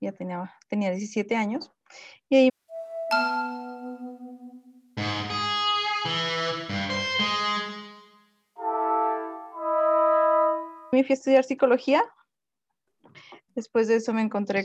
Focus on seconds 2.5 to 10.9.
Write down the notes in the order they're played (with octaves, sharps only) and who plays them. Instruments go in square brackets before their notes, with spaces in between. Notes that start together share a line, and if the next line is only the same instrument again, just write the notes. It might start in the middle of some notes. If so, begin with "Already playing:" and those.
[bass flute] E5
[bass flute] B3 [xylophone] A5 F6
[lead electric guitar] G#2
G#4
E3
G2
C5
G#3
[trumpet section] E4 G4 A4 F5 A5
E4 D#5 B5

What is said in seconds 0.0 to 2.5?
ya tenía, tenía 17 años. Y ahí